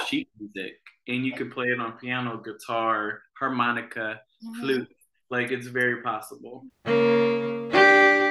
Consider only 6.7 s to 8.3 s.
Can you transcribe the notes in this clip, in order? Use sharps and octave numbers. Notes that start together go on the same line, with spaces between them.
C#3 A#3
D4 G4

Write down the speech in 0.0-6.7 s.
sheet music, and you could play it on piano, guitar, harmonica, Mhm. flute. Like it's very possible.